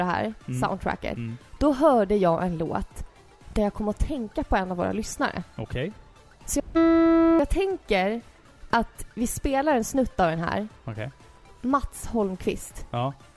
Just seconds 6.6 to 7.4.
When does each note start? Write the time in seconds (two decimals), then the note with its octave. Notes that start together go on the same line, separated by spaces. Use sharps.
6.75 E4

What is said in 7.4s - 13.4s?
jag tänker att vi spelar en snutt av den här. Okej. Mats Holmqvist. Ja.